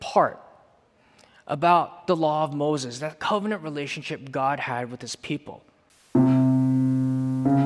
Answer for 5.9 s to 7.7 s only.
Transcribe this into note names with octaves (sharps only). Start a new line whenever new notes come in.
C3
C#3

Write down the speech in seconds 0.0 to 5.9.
part about the law of Moses, that covenant relationship God had with his people,